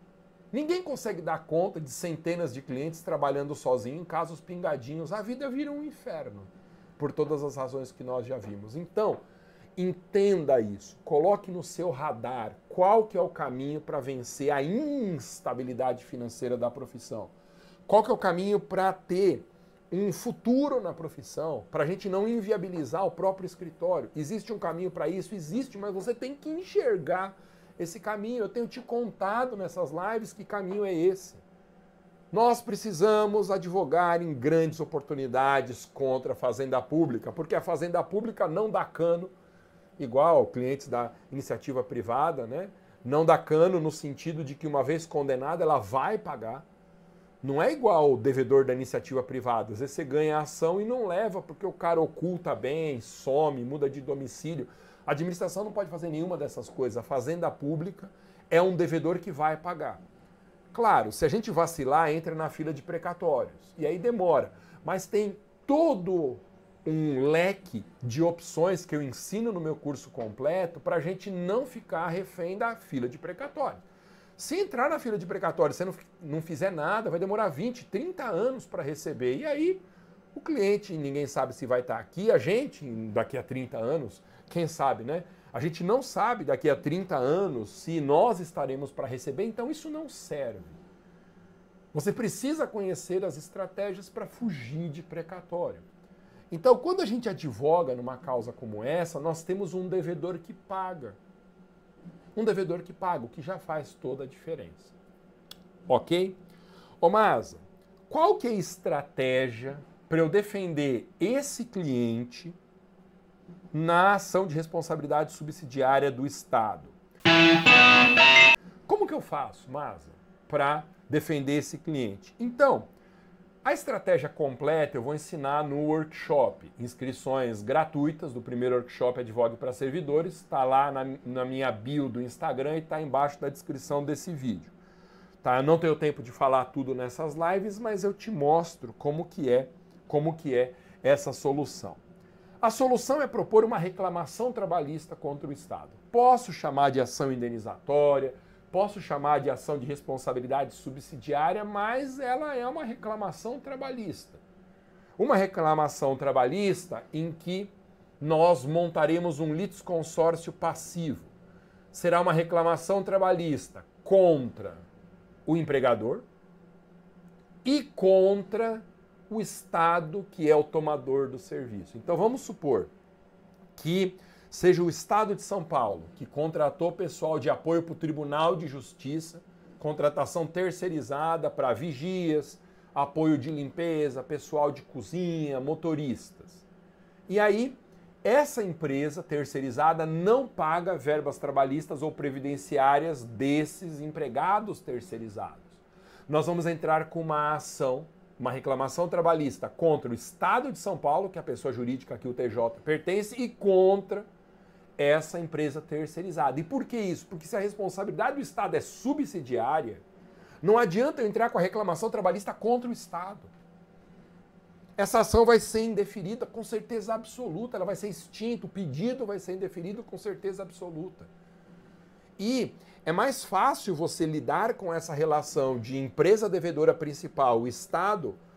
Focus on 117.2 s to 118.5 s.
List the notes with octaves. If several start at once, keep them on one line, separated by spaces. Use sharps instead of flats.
E3
B3 D#4 E7
E5 A#5
C7 E7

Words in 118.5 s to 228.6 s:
Como que eu faço, Masa, para defender esse cliente? Então, a estratégia completa eu vou ensinar no workshop. Inscrições gratuitas do primeiro workshop Advogue para Servidores. Está lá na, na, minha bio do Instagram e está embaixo da descrição desse vídeo. Tá? Eu não tenho tempo de falar tudo nessas lives, mas eu te mostro como que é, como que é essa solução. A solução é propor uma reclamação trabalhista contra o Estado. Posso chamar de ação indenizatória, posso chamar de ação de responsabilidade subsidiária, mas ela é uma reclamação trabalhista. Uma reclamação trabalhista em que nós montaremos um litisconsórcio passivo. Será uma reclamação trabalhista contra o empregador e contra o Estado, que é o tomador do serviço. Então vamos supor que seja o Estado de São Paulo, que contratou pessoal de apoio para o Tribunal de Justiça, contratação terceirizada para vigias, apoio de limpeza, pessoal de cozinha, motoristas. E aí, essa empresa terceirizada não paga verbas trabalhistas ou previdenciárias desses empregados terceirizados. Nós vamos entrar com uma ação, uma reclamação trabalhista contra o Estado de São Paulo, que é a pessoa jurídica que o TJ pertence, e contra essa empresa terceirizada. E por que isso? Porque se a responsabilidade do Estado é subsidiária, não adianta eu entrar com a reclamação trabalhista contra o Estado. Essa ação vai ser indeferida com certeza absoluta, ela vai ser extinta, o pedido vai ser indeferido com certeza absoluta. E é mais fácil você lidar com essa relação de empresa devedora principal, Estado